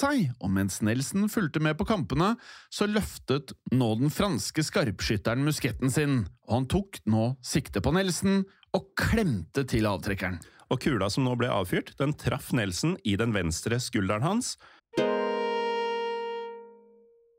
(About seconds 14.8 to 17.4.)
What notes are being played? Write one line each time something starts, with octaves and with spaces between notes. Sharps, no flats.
G#3 B3 A#4 C5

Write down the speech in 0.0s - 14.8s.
seg, og mens Nelson fulgte med på kampene, så løftet nå den franske skarpskytteren musketten sin, og han tok nå sikte på Nelson og klemte til avtrekkeren. Og kula som nå ble avfyrt, den traff Nelson i den venstre skulderen hans,